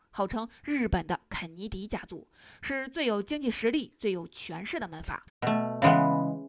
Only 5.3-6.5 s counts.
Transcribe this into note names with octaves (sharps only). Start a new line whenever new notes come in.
B2 A3
C#3 E3 G#3 B3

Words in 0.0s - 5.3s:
号称日本的肯尼迪家族是最有经济实力、最有权势的门阀。